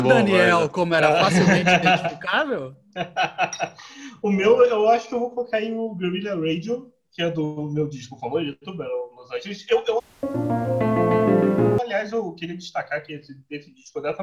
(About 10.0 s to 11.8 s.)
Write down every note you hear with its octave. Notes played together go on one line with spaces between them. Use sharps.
C#4
A#2 D4
A#3
A#2 C4
A3
F3 A3
A3
F3 G3
G3
A#2 G#3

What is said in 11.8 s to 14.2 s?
aliás, eu queria destacar que esse, esse disco, dessa